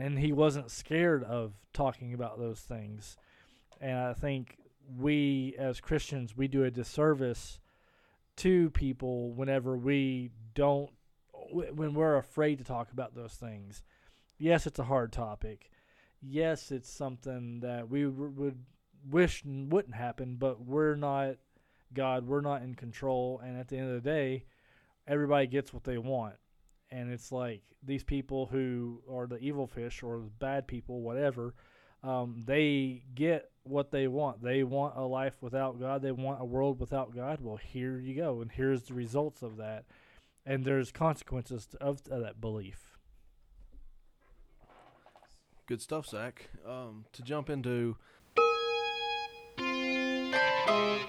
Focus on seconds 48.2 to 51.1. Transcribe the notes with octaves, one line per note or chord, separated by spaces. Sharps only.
A#4 G#5
C4 F4
D3 C5 D5 A5 B5
G#3 F4 G4 E5 C6 D#6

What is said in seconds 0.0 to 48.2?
and he wasn't scared of talking about those things. And I think we as Christians we do a disservice to people whenever we don't when we're afraid to talk about those things. Yes, it's a hard topic. Yes, it's something that we would wish wouldn't happen, but we're not God. We're not in control, and at the end of the day, everybody gets what they want. And it's like these people who are the evil fish or the bad people, whatever, um, they get what they want. They want a life without God. They want a world without God. Well, here you go, and here's the results of that. And there's consequences of that belief. Good stuff, Zach. Um, to jump into